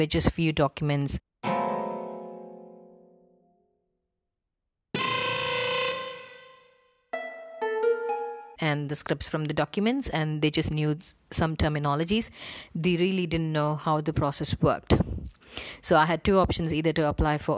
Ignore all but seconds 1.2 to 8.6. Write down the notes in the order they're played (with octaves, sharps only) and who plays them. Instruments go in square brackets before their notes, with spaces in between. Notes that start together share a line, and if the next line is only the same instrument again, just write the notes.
[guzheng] F3 F#3 G#3 A3 B3
[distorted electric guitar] B4 C5
[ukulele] E5
A4
A#4
G#5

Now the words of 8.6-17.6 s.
and the scripts from the documents, and they just knew some terminologies. They really didn't know how the process worked. So I had two options either to apply for